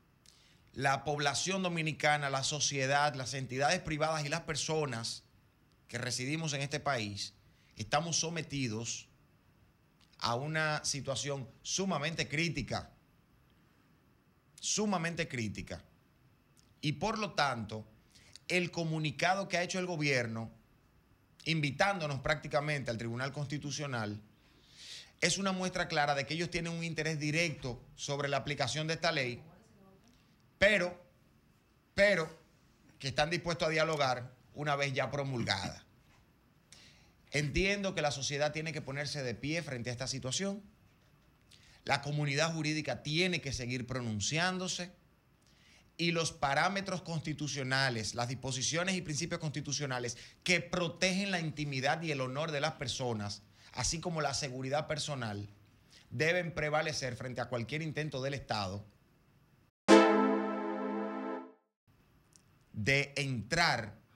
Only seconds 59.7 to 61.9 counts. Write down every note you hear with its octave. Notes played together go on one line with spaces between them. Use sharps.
G#3 C4 E4 A4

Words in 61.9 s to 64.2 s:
de entrar